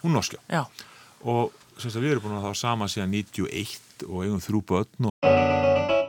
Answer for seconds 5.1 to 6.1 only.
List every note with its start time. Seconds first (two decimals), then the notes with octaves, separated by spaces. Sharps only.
5.23 F#2 D3 F#3 B3 C#4
5.37 D4
5.50 D4
5.63 C#4
5.76 D4
5.89 C#4 E4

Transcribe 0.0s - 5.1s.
Hún norsk, já. já. Og semst að við erum búin að þá sama síðan 91 og eigum þrjú börn